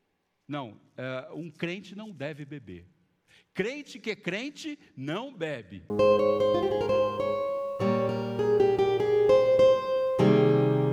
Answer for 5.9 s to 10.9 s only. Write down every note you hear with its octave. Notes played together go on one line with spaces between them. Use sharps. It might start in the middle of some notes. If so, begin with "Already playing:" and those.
Already playing: G#2 G#3
C5
C#5
C5
F4
G4
G#4
A#4
C5
C#5
A#2 G3 A#3 C#5
A#4
G#4
G4
G4
G#4
C5
C5
C3 D#3 G3 A#3 G#4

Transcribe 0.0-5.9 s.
Não, é, um crente não deve beber. Crente que é crente não bebe.